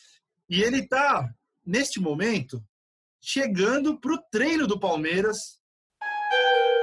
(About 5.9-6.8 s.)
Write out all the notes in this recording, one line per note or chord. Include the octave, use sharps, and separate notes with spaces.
G#5
B4 G5
A#4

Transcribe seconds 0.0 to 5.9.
E ele está, neste momento, chegando para o treino do Palmeiras,